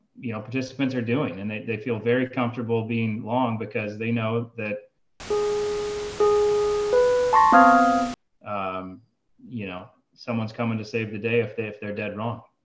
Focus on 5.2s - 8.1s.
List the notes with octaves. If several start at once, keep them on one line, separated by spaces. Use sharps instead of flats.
G#4
G#4
B4
A5 C6 C#6 A#6
B3 C4 F5 D#6 F6 G#6